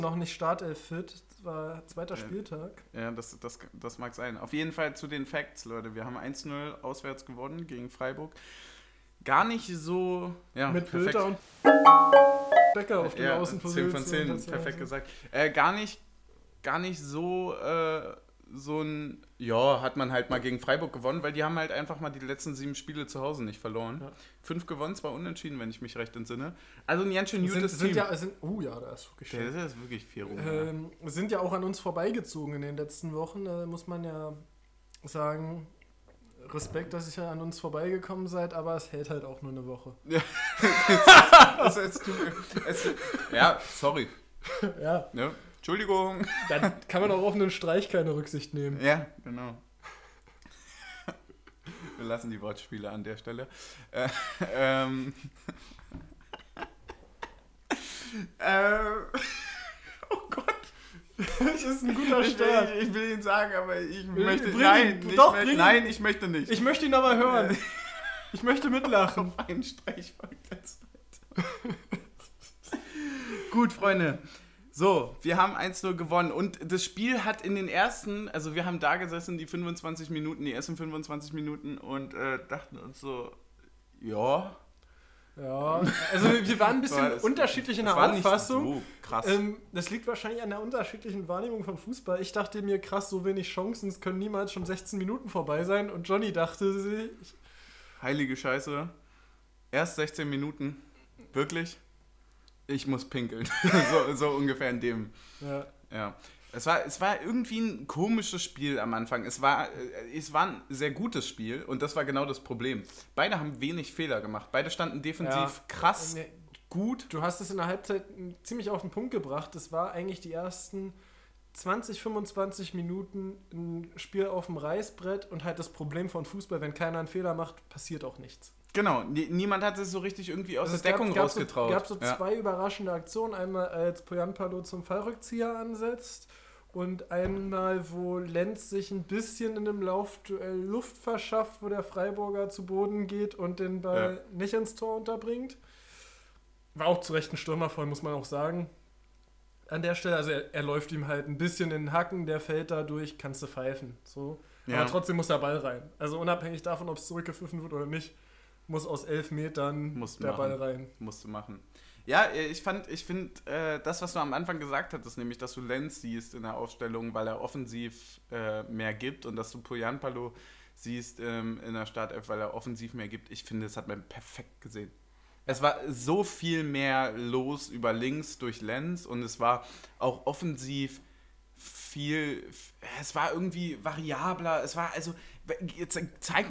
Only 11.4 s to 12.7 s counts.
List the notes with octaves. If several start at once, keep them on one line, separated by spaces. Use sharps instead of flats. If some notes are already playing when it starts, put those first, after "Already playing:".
C#4 D4 A#4 C5 D#5
G5 G#5 C#6 E6
C#5 G#5
D#5 F5